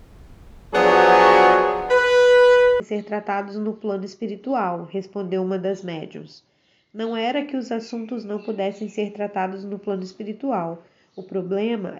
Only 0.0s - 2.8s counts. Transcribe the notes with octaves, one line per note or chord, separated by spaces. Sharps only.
F3 F#3 B3 D4 F#4 G#4
B4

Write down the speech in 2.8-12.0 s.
ser tratados no plano espiritual, respondeu uma das médiums. Não era que os assuntos não pudessem ser tratados no plano espiritual. O problema